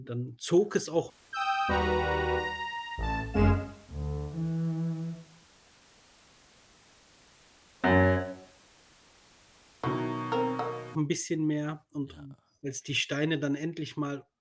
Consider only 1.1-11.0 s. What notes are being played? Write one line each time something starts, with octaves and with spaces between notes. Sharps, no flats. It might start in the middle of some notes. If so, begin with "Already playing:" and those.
G5 D#6 E6 G6
D#2 G3 F#4 B4 A#5
A#5
A1 A5
G1 F#2 G#3 C#4 F5 E7
D2
E3
F#2 C#5
B2 D#3 F#3 E4
C4 A#4
A#3 D#5